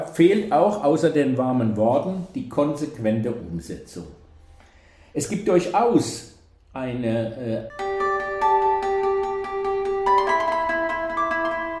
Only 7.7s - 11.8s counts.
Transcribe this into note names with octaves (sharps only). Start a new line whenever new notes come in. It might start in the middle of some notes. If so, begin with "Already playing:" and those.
Already playing: D5
G4
D5
G4
G4 A5
G4
G4
G4
G4
G4
G4
G4
D5 B5
C6
E4 B5
C6
E4 B5
E4
E4 C6
E4
D6
E4
C6
E4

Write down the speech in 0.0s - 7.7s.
fehlt auch außer den warmen Worten die konsequente Umsetzung. Es gibt durchaus eine,